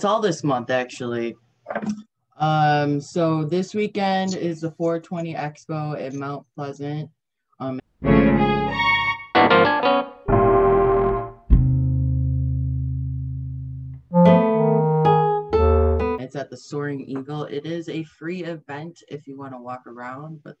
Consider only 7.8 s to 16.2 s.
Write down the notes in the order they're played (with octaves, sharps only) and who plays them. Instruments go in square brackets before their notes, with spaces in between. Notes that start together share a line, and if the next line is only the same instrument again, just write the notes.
[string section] G#1 C#3 F3 A3 C#5
G#4
A#5 C#6
[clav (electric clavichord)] G#1 D#2 B2 E3 D4 F#4
G#1 F3 A#3 F4
D4 G#5
B3 C#4
[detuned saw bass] E1 [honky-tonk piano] C2 A#2 [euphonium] G4
[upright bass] D#2 C3
[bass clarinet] F3
[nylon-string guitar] A3 B3
[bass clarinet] D#3
[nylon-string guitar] G#4
[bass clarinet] D#2 [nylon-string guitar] A4
[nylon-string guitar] B3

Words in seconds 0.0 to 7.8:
all this month actually. Um, so this weekend is the 420 Expo in Mount Pleasant. Um,